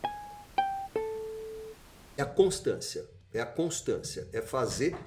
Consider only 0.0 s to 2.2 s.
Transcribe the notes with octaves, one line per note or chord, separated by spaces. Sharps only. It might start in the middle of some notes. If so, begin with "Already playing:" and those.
G#5
G5
A4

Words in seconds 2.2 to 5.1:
É a constância. É a constância. É fazer.